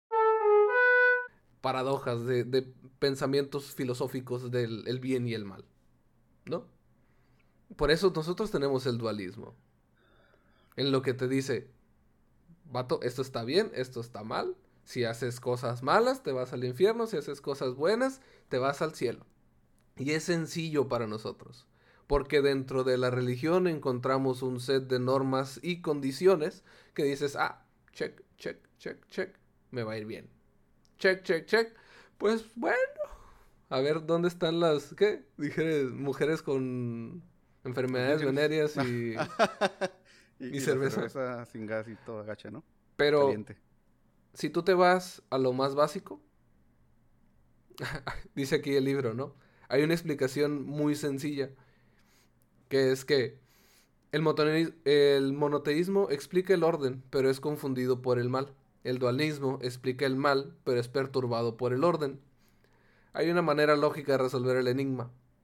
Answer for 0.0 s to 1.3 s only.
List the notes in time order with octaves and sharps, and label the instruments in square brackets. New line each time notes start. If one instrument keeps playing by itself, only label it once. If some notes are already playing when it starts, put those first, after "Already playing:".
[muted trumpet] A4
G#4
B4